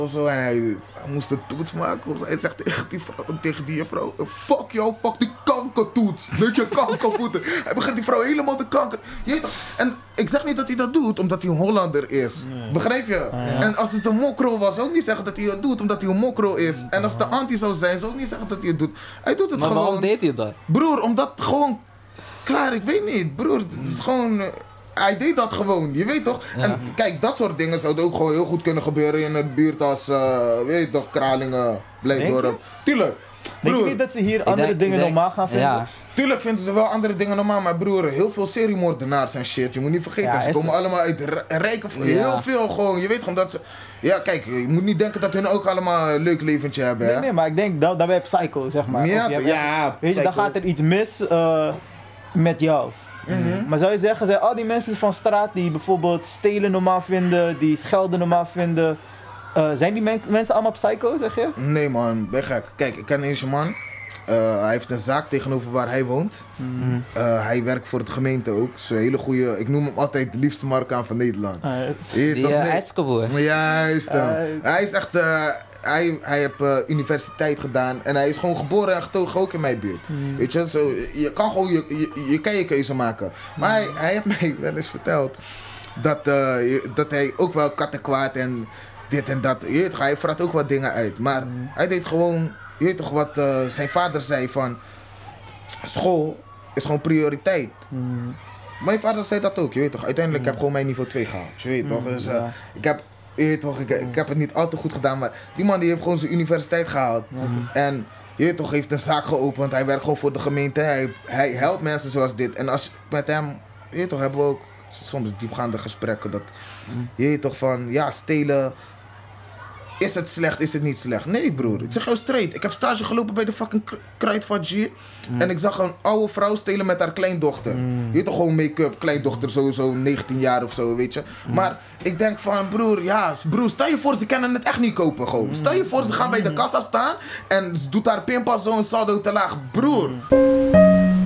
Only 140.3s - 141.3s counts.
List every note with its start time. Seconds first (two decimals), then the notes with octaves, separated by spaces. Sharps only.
140.32 C#4 C5
140.74 F#3 D#5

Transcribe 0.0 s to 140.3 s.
of zo. En hij, hij moest een toets maken. Of zo. Hij zegt tegen die vrouw, tegen die vrouw fuck jou, fuck die kankertoets. Leuk je kankervoeten. hij begint die vrouw helemaal te kanker. Je weet toch? En ik zeg niet dat hij dat doet omdat hij een Hollander is. Begrijp je? En als het een mokro was, ook niet zeggen dat hij het doet omdat hij een mokro is. En als het de anti zou zijn, zou ook niet zeggen dat hij het doet. Hij doet het Maar gewoon. waarom deed hij dat? Broer, omdat gewoon. Klaar, ik weet niet. Broer, het is gewoon. Hij deed dat gewoon, je weet toch? Ja. En kijk, dat soort dingen zouden ook gewoon heel goed kunnen gebeuren in een buurt als, eh, weet je toch, Kralingen, Blijdorp. Tuurlijk. Denk je Broer, niet dat ze hier andere denk- dingen denk- normaal gaan vinden? Ja, tuurlijk vinden ze wel andere dingen normaal, maar broer, heel veel seriemoordenaars en shit. Je moet niet vergeten, Ja, ze komen het. allemaal uit rijke, heel veel gewoon. Je weet gewoon dat ze. Ja, kijk, je moet niet denken dat hun ook allemaal een leuk leventje hebben, hè? Nee, nee, maar ik denk dat, dat Psycho, zeg maar. Ja, hebt- ja, Weet je, dan gaat er iets mis eh, met jou. Mhm. Maar zou je zeggen, zijn al die mensen van straat die bijvoorbeeld stelen normaal vinden, die schelden normaal vinden, eh, zijn die men- mensen allemaal psycho, zeg je? Nee man, ben gek. Kijk, ik ken deze man. Eh, hij heeft een zaak tegenover waar hij woont. Eh, hij werkt voor het gemeente ook. Is een hele goede. Ik noem hem altijd de liefste Marokkaan van Nederland. Weet die toch, uh, nee? ijskoboer. Juist. Eh, hij is echt. Hij, hij heeft eh, universiteit gedaan en hij is gewoon geboren en getogen ook in mijn buurt. Weet je, zo, je kan gewoon je, je, je kan je keuze maken. Maar hij, hij heeft mij wel eens verteld dat, eh, dat hij ook wel kattenkwaad en dit en dat. Je weet hij vraagt ook wat dingen uit. Maar hij deed gewoon, je weet toch wat eh, zijn vader zei van school is gewoon prioriteit. mm, Mijn vader zei dat ook, je weet toch. Uiteindelijk heb ik gewoon mijn niveau 2 gehaald, je weet toch. Dus, ik heb, je toch, ik, ik heb het niet al te goed gedaan, maar die man die heeft gewoon zijn universiteit gehaald. En je toch, heeft een zaak geopend. Hij werkt gewoon voor de gemeente. Hij, hij helpt mensen zoals dit. En als met hem, je toch, hebben we ook soms diepgaande gesprekken. Dat, je weet toch, van ja, stelen. Is het slecht, is het niet slecht? Nee, broer. Ik zeg jou straight. Ik heb stage gelopen bij de fucking Kr- Kruidvat G. En ik zag een oude vrouw stelen met haar kleindochter. Je weet toch gewoon make-up, kleindochter sowieso, 19 jaar of zo, weet je. Maar ik denk van, broer, ja, broer, stel je voor, ze kunnen het echt niet kopen gewoon. Stel je voor, ze gaan bij de kassa staan en ze doet haar pinpas zo een saldo te laag. Broer,